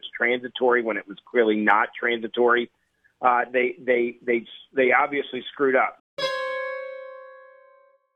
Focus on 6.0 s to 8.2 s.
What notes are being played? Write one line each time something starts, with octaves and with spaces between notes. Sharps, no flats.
C5 C#5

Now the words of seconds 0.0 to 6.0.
was transitory when it was clearly not transitory uh, they they they they obviously screwed up.